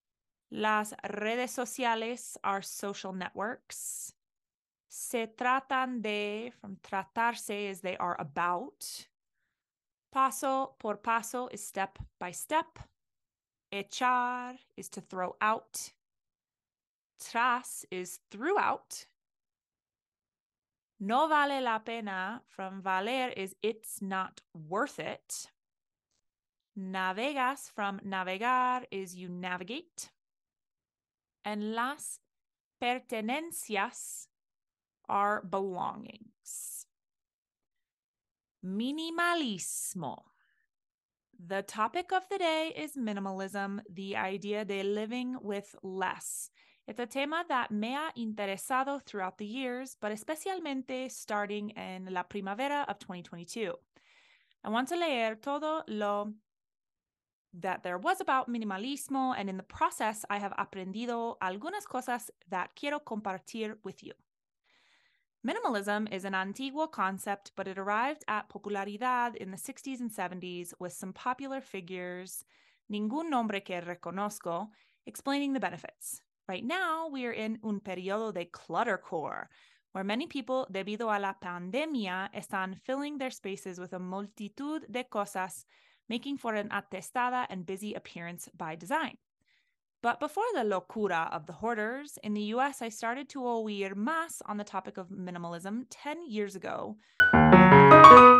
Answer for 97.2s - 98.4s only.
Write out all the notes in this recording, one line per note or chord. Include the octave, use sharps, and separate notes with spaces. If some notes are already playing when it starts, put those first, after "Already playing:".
Already playing: F#6
D#2
F#3
C#3
D#4 D#6
C#6
B3
D#6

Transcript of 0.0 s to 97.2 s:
Las redes sociales are social networks. Se tratan de, from tratarse is they are about. Paso por paso is step by step. Echar is to throw out. Tras is throughout. No vale la pena from valer is it's not worth it. Navegas from navegar is you navigate. And las pertenencias our belongings. Minimalismo. The topic of the day is minimalism, the idea de living with less. It's a tema that me ha interesado throughout the years, but especialmente starting in la primavera of 2022. I want to leer todo lo that there was about minimalismo, and in the process, I have aprendido algunas cosas that quiero compartir with you. Minimalism is an antiguo concept, but it arrived at popularidad in the 60s and 70s with some popular figures, ningún nombre que reconozco, explaining the benefits. Right now, we are in un periodo de cluttercore, where many people, debido a la pandemia, están filling their spaces with a multitud de cosas, making for an atestada and busy appearance by design. But before the locura of the hoarders, in the US, I started to oír más on the topic of minimalism 10 years ago